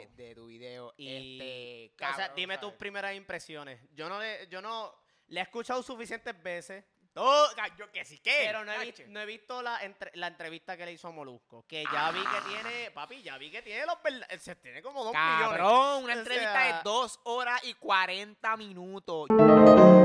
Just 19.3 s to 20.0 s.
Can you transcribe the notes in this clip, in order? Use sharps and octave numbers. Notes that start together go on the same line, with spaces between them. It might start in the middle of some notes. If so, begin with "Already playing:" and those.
Already playing: A3
D#3 E5
D#5
D#3 C5
D#5
F#3 C5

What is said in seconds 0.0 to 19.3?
de, de tu video. Y, este, o sea, cabrón, dime ¿sabes? tus primeras impresiones. Yo no le, yo no le he escuchado suficientes veces, No, ca- yo que sí que. pero no he, vi- no he visto la, entre- la entrevista que le hizo a Molusco. Que ya vi que tiene, papi, ya vi que tiene los Se tiene como dos millones. Cabrón, una O entrevista sea, de dos horas y 40 minutos.